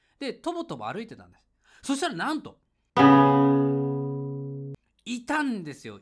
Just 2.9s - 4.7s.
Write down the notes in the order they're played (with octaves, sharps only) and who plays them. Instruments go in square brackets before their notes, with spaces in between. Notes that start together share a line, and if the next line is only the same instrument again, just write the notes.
[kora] C#3 B3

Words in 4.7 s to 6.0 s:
いたんですよ。